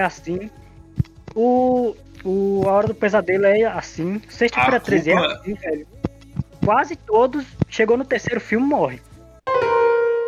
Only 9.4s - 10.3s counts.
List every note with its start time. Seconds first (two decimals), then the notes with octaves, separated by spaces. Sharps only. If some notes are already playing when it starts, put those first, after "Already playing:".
9.47 C5
9.54 B4
9.62 A#4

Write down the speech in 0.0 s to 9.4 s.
assim. O, o A Hora do Pesadelo é assim. Sexta-feira A 13 é culpa- assim, velho. Quase todos, chegou no terceiro filme, morre.